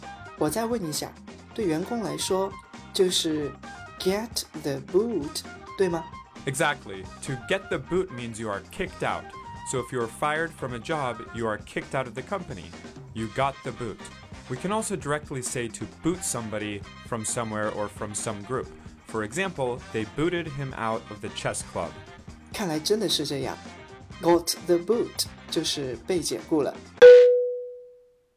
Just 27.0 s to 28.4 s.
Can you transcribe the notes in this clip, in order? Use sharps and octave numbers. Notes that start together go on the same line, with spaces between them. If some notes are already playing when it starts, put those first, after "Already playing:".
B4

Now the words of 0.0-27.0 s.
我再问一下。对员工来说，就是 get the boot，对吗？Exactly. To get the boot means you are kicked out. So if you are fired from a job, you are kicked out of the company. You got the boot. We can also directly say to boot somebody from somewhere or from some group. For example, they booted him out of the chess club. 看来真的是这样。Got the boot 就是被解雇了。